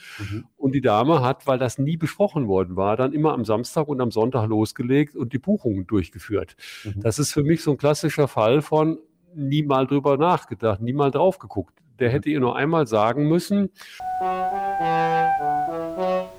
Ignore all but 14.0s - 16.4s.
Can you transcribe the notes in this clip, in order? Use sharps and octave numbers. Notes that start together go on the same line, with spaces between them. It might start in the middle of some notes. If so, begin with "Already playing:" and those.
Already playing: F#5
F#3
G3 G5
E3
G5
D3 F#5
E3 E5
F#3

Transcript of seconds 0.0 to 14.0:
Mhm. Und die Dame hat, weil das nie besprochen worden war, dann immer am Samstag und am Sonntag losgelegt und die Buchungen durchgeführt. Mhm. Das ist für mich so ein klassischer Fall von nie mal drüber nachgedacht, nie mal drauf geguckt. Der mhm. hätte ihr nur einmal sagen müssen,